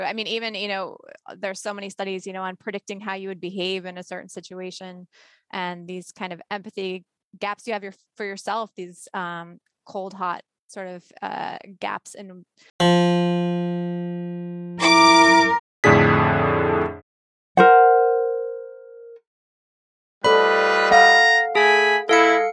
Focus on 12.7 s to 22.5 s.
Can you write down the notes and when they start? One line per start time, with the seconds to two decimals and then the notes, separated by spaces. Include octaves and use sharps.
12.80 F3
14.82 E4 A#4 D6
15.84 F2 A2 D3 D4 G#4 B6
17.57 A#4 C5 F#5
20.24 G3 F4 A4 B4 C5 D5 D#5 B5
20.91 A4 F5 F#5 A#5
21.55 A3 G#4 G#5 B5
22.09 G#3 E4 A4 F5 C#7